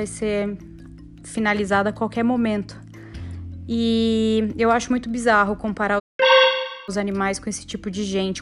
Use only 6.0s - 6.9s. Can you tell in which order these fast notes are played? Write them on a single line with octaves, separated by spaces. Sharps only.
C5 A#5 C#6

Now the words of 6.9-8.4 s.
os animais com esse tipo de gente,